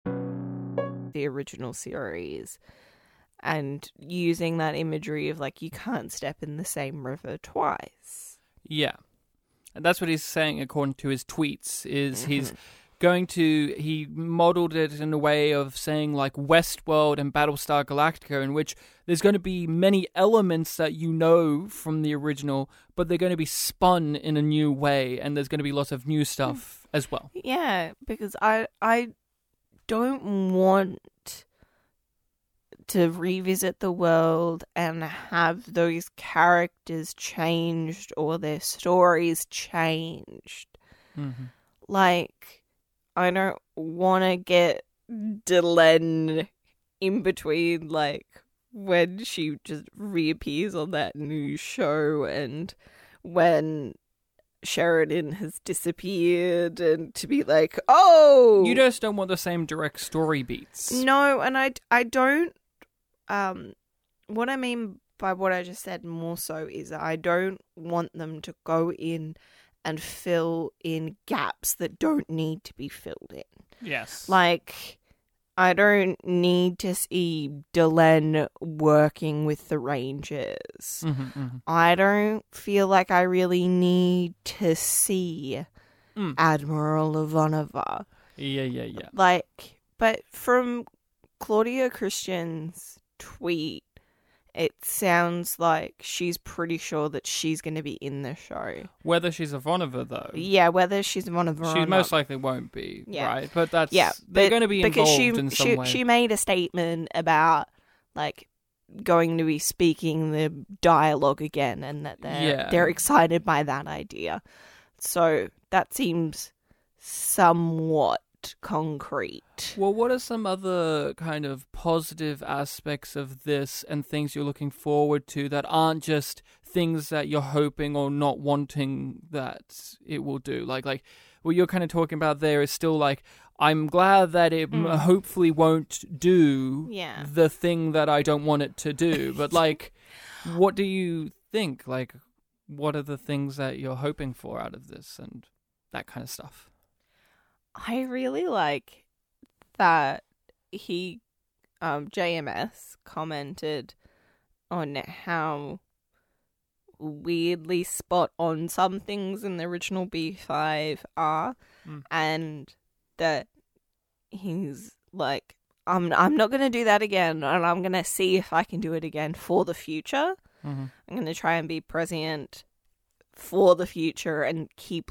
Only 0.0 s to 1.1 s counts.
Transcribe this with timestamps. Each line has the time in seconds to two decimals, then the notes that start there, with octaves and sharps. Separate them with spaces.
0.06 B2 F#3 C#4 B4
0.78 C#5